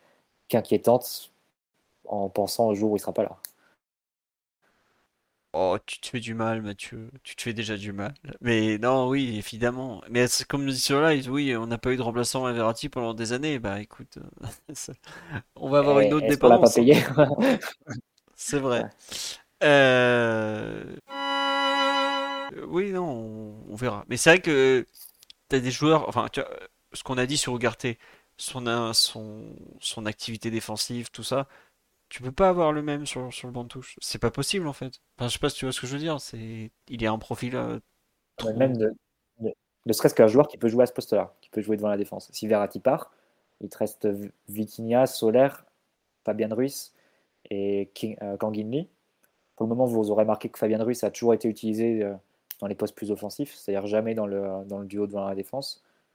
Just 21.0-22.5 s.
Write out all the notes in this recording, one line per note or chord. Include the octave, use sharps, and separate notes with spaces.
C#4 B5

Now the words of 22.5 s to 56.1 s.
oui, non, on, verra. Mais c'est vrai que tu as des joueurs, enfin, tu ce qu'on a dit sur Ugarte, son, son, son activité défensive, tout ça, Tu peux pas avoir le même sur, sur le banc de touche. C'est pas possible en fait. Enfin, je sais pas si tu vois ce que je veux dire. C'est, il est un profil euh, trop- Même de, de- ne serait-ce qu'un joueur qui peut jouer à ce poste-là, qui peut jouer devant la défense. Si Verratti part, il te reste Vitinha, Soler, Fabian Ruiz et King, euh, Kang-in Lee. Pour le moment, vous aurez remarqué que Fabian Ruiz a toujours été utilisé euh, dans les postes plus offensifs, c'est-à-dire jamais dans le, dans le duo devant la défense.